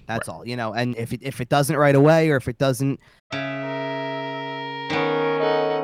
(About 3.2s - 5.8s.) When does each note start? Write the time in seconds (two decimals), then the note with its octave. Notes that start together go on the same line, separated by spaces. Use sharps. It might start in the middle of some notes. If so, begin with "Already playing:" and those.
3.32 C#3 E5
3.65 A#4
4.90 D#3 B3 C#4
5.40 D#4 A4 D#5 F#5